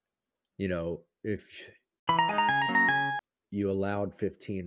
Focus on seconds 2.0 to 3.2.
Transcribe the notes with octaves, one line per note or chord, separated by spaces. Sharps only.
E3 B5
A#5
G#3 D#4 G#5
A#5
C#3 G#5
A#5
F#3 A#3 C#4
A#5
C#3 G#5